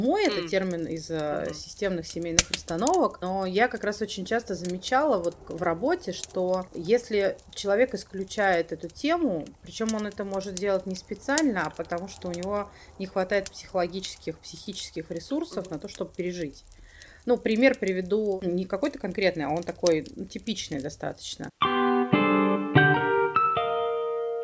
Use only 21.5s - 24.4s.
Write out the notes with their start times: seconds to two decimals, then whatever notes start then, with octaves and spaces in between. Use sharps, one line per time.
21.62 B3 G4 C6 D6
22.13 G3 D4 G#4 A4 C5
22.75 D3 G4 F#5 G6
22.94 G4 A#4 A#5
23.36 E6
23.57 A#4 D#5 F5 D#6